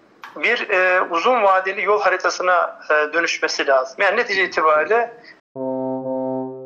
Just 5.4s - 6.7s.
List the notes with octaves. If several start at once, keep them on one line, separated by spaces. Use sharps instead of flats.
C3
C3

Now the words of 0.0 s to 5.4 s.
bir e, uzun vadeli yol haritasına e, dönüşmesi lazım. Yani netice itibariyle